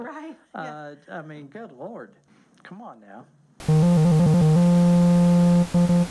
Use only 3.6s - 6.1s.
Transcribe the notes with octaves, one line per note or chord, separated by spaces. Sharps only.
D#3
F3
D#3
F3
D#3
F3
D#3
F3
D#3
F3
F3
F3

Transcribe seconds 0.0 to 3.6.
Right, Uh, I mean, good lord, come on now.